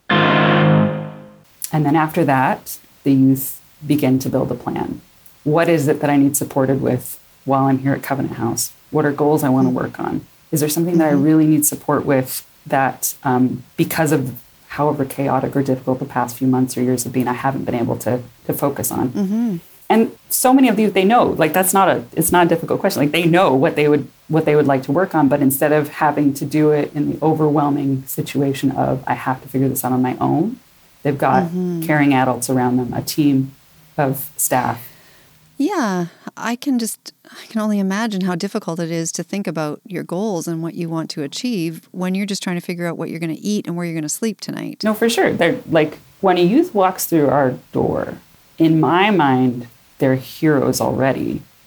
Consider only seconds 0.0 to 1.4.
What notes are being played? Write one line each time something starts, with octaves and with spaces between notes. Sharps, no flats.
G#2 D#3 F4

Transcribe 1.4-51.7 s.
And then after that, the youth begin to build a plan. What is it that I need supported with while I'm here at Covenant House? What are goals I want to work on? Is there something that I really need support with that um, because of however chaotic or difficult the past few months or years have been, I haven't been able to, to focus on? Mm-hmm. And so many of these, they know, like that's not a, it's not a difficult question. Like they know what they would, what they would like to work on, but instead of having to do it in the overwhelming situation of I have to figure this out on my own, they've got mm-hmm. caring adults around them, a team of staff. Yeah, I can just I can only imagine how difficult it is to think about your goals and what you want to achieve when you're just trying to figure out what you're going to eat and where you're going to sleep tonight. No, for sure. They're like when a youth walks through our door, in my mind, they're heroes already